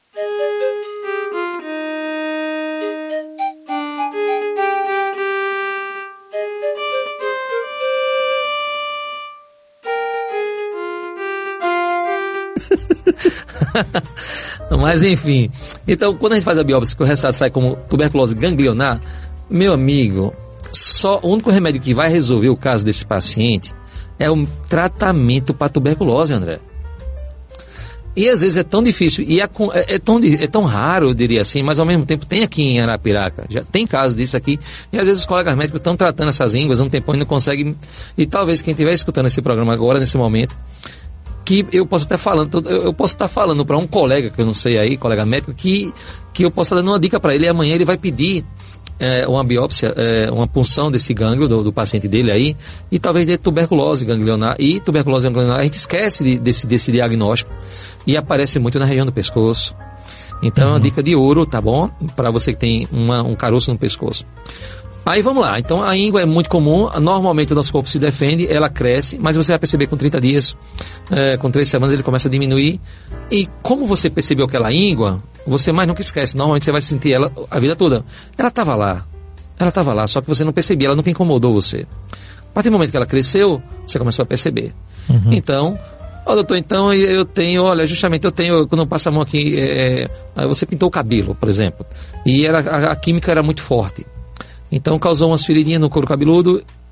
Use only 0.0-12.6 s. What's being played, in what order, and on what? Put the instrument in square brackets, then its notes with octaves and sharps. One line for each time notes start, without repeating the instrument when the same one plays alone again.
[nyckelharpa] G#4 [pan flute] D#5
[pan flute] D5
C5
G#4
[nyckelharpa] G4
F4
D#4
[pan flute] G#4
D#5
G5
[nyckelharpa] D4 [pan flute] G5
[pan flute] G#5
[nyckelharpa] G#4
[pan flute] G5
[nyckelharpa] G4 [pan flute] G5
[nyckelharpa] G4
G4
[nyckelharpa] G#4 [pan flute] D#5
[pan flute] D5
[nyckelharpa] D5
[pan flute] C5
[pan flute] G#4 [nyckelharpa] C5
[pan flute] A#4
[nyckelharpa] D5
[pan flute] C5
[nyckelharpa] A#4 [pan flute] G5
[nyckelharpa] G#4
F4
G4
[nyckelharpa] F4 [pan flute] F5
[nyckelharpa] G4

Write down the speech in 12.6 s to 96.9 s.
Mas enfim. Então, quando a gente faz a biópsia, que o resultado sai como tuberculose ganglionar, meu amigo, só o único remédio que vai resolver o caso desse paciente é o tratamento para tuberculose, André. E às vezes é tão difícil, e é, é- é tão, é tão raro, eu diria assim, mas ao mesmo tempo tem aqui em Arapiraca, já tem casos disso aqui, e às vezes os colegas médicos estão tratando essas línguas um tempão e não conseguem, e talvez quem estiver escutando esse programa agora, nesse momento, que eu posso até falando, eu posso estar falando para um colega que eu não sei aí, colega médico, que, que eu estar dando uma dica para ele e amanhã ele vai pedir é, uma biópsia, é, uma punção desse gânglio do, do paciente dele aí, e talvez dê tuberculose ganglionar. E tuberculose ganglionar, a gente esquece de- desse, desse diagnóstico e aparece muito na região do pescoço. Então é uma dica de ouro, tá bom? Para você que tem uma- um caroço no pescoço. Aí vamos lá. Então a íngua é muito comum. Normalmente o nosso corpo se defende, ela cresce, mas você vai perceber com 30 dias, eh, com 3 semanas ele começa a diminuir. E como você percebeu aquela íngua, você mais nunca esquece. Normalmente você vai sentir ela a vida toda. Ela estava lá. Ela estava lá, só que você não percebia, ela nunca incomodou você. A partir do momento que ela cresceu, você começou a perceber. Então, ó, doutor, então eu- tenho, olha, justamente eu tenho, quando eu passo a mão aqui, é, é, você pintou o cabelo, por exemplo, e era, a, a química era muito forte. Então causou umas feridinhas no couro cabeludo,